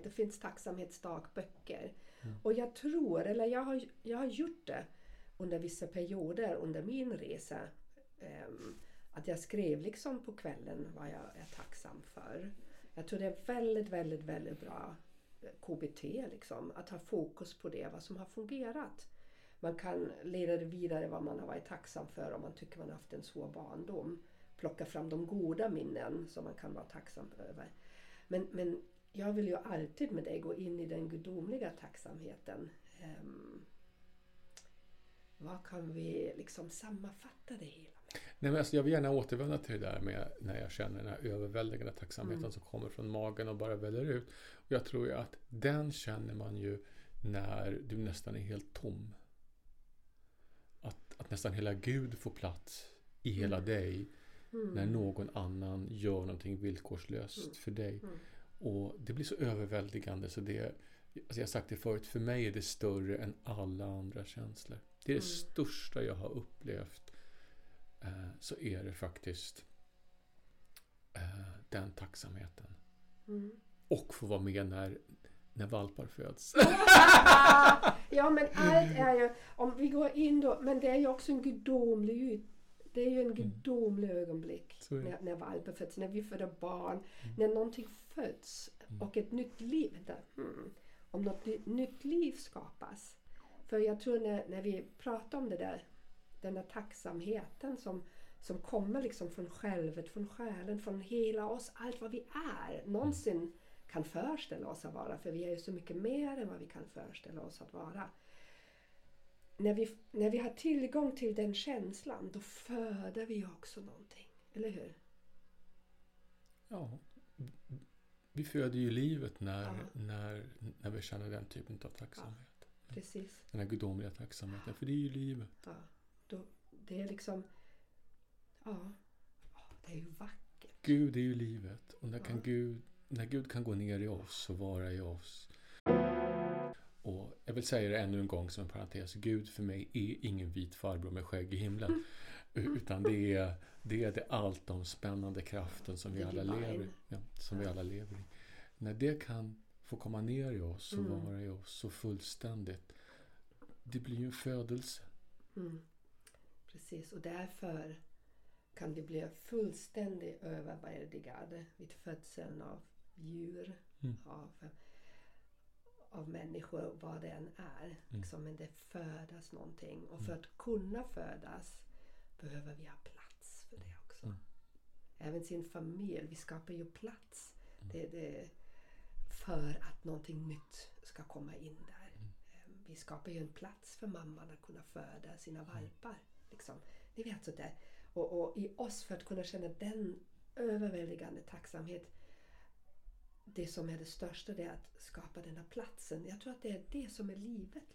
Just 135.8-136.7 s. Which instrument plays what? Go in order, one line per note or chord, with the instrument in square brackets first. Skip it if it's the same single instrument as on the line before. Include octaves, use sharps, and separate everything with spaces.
[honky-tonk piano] D2 F3 B3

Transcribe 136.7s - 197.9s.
Och jag vill säga det ännu en gång som en parentes. Gud för mig är ingen vit farbror med skägg i himlen. Utan det är, det är det alltomspännande kraften som vi alla lever, ja, som vi alla lever i. När det kan få komma ner i oss och mm. vara i oss så fullständigt det blir ju en födelse. Mm. Precis, och därför kan det bli fullständigt överväldigad vid födseln av djur, mm. av, av människor, vad det än är. Mm. Liksom, men det födas någonting. Och för mm. att kunna födas behöver vi ha plats för det också. Mm. Även sin familj, vi skapar ju plats. Mm. Det, det, för att någonting nytt ska komma in där vi skapar ju en plats för mamman att kunna föda sina mm. valpar. Liksom. Ni vet sådär. Och, och i oss för att kunna känna den överväldigande tacksamhet. Det som är det största det är att skapa den här platsen. Jag tror att det är det som är livet.